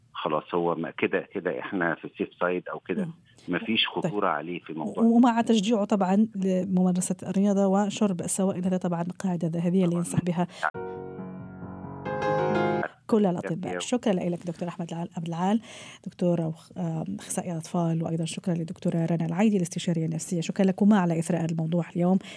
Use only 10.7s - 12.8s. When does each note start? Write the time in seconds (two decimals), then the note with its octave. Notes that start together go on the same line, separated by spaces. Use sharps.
10.74 F#1 F#4 A#4
10.96 C#3
11.18 F#2
11.40 F#1
11.62 F#1
11.84 C#3
12.05 G#1 G#4 C5
12.22 G#4 C5
12.27 D#3
12.38 F#4 A#4
12.49 G#2
12.55 F4 G#4